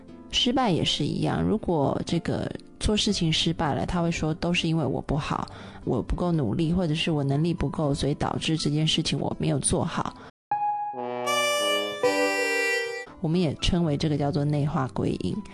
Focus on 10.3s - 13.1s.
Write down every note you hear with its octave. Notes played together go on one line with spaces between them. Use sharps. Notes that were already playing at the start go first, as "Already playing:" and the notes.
G#5
B2
D5
G#2
D4 G4 B4
A#4